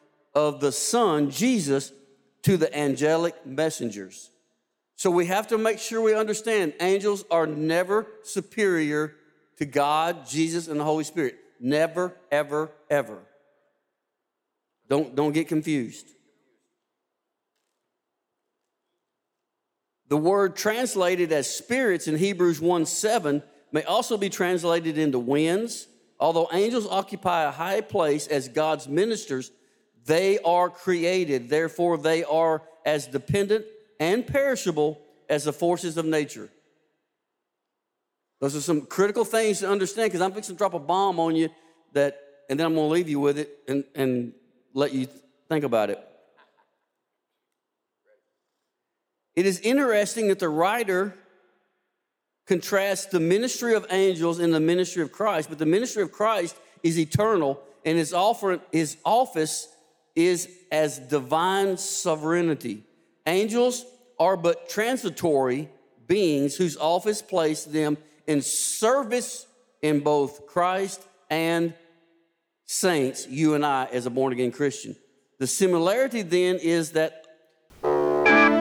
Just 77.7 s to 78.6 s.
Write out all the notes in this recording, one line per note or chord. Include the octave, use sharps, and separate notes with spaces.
D2
A3 D4 E4 A4 G#5 D6